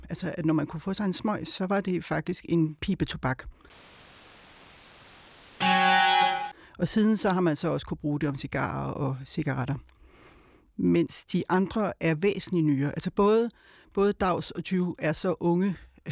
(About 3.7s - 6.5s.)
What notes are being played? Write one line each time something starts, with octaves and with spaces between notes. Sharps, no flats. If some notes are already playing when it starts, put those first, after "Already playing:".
F#3 G5 G#5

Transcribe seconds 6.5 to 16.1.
Og siden så har man så også kunne bruge det om cigarer og cigaretter mens de andre er væsentligt nyere. Altså både, både Dags og Tyve er så unge,